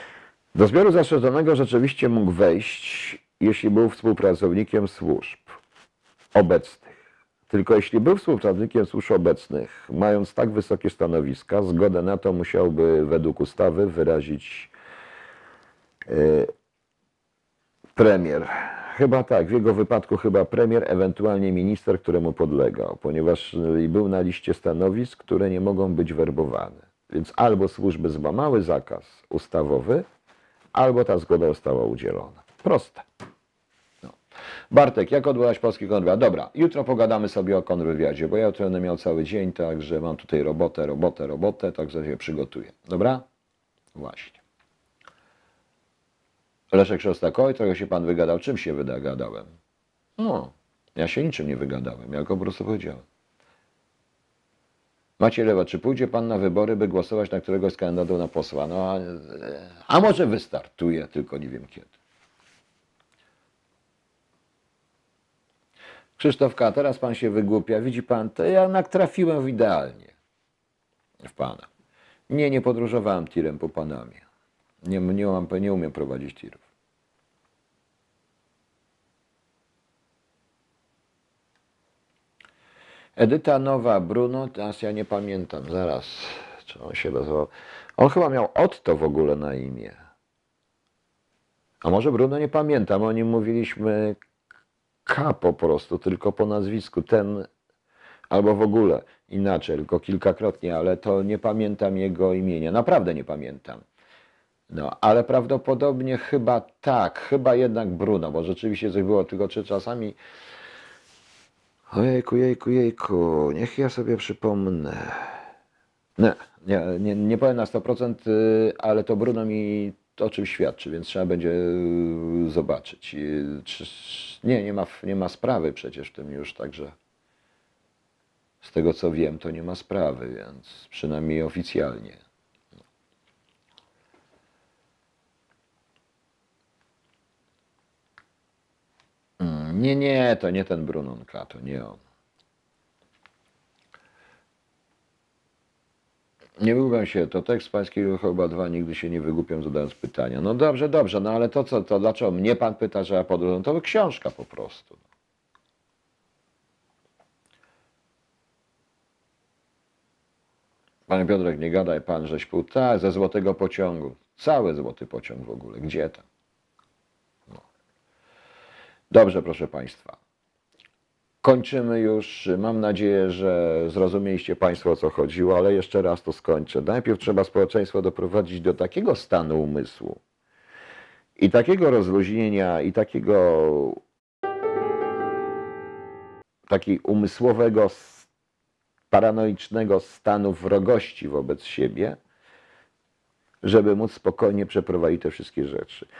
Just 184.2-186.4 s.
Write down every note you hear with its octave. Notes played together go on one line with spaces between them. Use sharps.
G4
A4
G4
G#4
G4
G4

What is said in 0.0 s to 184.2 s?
Do zbioru zastrzeżonego rzeczywiście mógł wejść, jeśli był współpracownikiem służb obecnych. Tylko jeśli był współpracownikiem służb obecnych, mając tak wysokie stanowiska, zgodę na to musiałby według ustawy wyrazić y, premier. Chyba tak, w jego wypadku chyba premier, ewentualnie minister, któremu podlegał, ponieważ y, był na liście stanowisk, które nie mogą być werbowane. Więc albo służby złamały zakaz ustawowy, albo ta zgoda została udzielona. Proste. No. Bartek, jak odbyłaś polski kontrwywiad? Dobra, jutro pogadamy sobie o kontrwywiadzie, bo ja jutro będę miał cały dzień, także mam tutaj robotę, robotę, robotę, także się przygotuję. Dobra? Właśnie. Leszek Szostakowy, trochę się pan wygadał. Czym się wygadałem? No, ja się niczym nie wygadałem, ja go po prostu powiedziałem. Macie lewa, czy pójdzie pan na wybory, by głosować na któregoś z kandydatów na posła? No, a, a może wystartuje, tylko nie wiem kiedy. Krzysztof K., teraz pan się wygłupia. Widzi pan, to ja jednak trafiłem w idealnie. w Pana. Nie, nie podróżowałem tirem po Panamie. Nie, nie, mam, nie umiem prowadzić tirów. Edyta Nowa, Bruno, teraz ja nie pamiętam, zaraz, czy on się nazywał. On chyba miał Otto w ogóle na imię. A może Bruno, nie pamiętam, o nim mówiliśmy K po prostu, tylko po nazwisku, ten, albo w ogóle inaczej, tylko kilkakrotnie, ale to nie pamiętam jego imienia, naprawdę nie pamiętam. No, ale prawdopodobnie chyba tak, chyba jednak Bruno, bo rzeczywiście coś było, tylko czy czasami Ojejku, jejku, jejku, niech ja sobie przypomnę. Nie, nie, nie, nie powiem na 100%, y, ale to Bruno mi o czym świadczy, więc trzeba będzie y, zobaczyć. Y, Nie, nie ma, nie ma sprawy przecież w tym już, także z tego co wiem, to nie ma sprawy, więc przynajmniej oficjalnie. Nie, nie, to nie ten Brunonka, to nie on. Nie byłbym się, to tekst pańskiego chyba dwa nigdy się nie wygłupiam zadając pytania. No dobrze, dobrze, no ale to co, to dlaczego mnie pan pyta, że ja podróżuję? No to książka po prostu. Panie Piotrek, nie gadaj pan, żeś pół. Tak, ze złotego pociągu. Cały złoty pociąg w ogóle. Gdzie tam? Dobrze, proszę państwa. Kończymy już. Mam nadzieję, że zrozumieliście Państwo o co chodziło, ale jeszcze raz to skończę. Najpierw trzeba społeczeństwo doprowadzić do takiego stanu umysłu i takiego rozluźnienia, i takiego